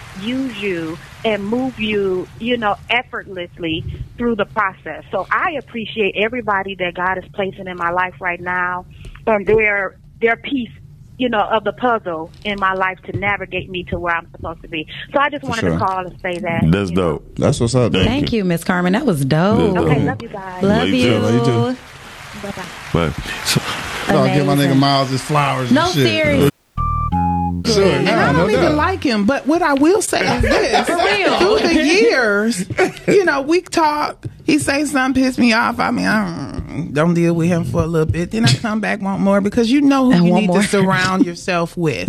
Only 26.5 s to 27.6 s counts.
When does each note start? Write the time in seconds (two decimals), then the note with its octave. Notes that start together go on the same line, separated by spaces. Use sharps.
26.78 D#1 D6
27.12 F2 G#5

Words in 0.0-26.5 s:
use you and move you, you know, effortlessly through the process. So I appreciate everybody that God is placing in my life right now and their their piece, you know, of the puzzle in my life to navigate me to where I'm supposed to be. So I just wanted sure. to call and say that. That's you know. dope. That's what's up. though. Thank you, Miss Carmen. That was dope. That's Okay, dope. love you guys. Love Love you you. too. Love you too. Bye bye. But so, No, give my nigga Miles his flowers. No, and shit. seriously.